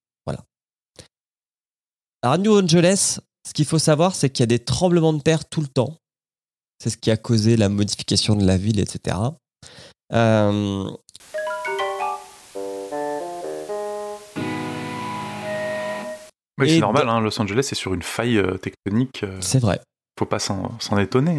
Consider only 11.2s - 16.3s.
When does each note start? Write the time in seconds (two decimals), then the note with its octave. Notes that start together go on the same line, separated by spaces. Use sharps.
11.34 D#5 G#6
11.47 B5 F6
11.65 G4 A#5 F#6 C#7
11.79 D5 G5 C6 C#6 B6 G7
11.99 F#5 G#5 A5 D6
12.55 G2
12.91 D3
13.20 F3
13.43 D#2
13.69 G#3
14.37 G#2 B2 D#3 G#3 B3
15.39 D#5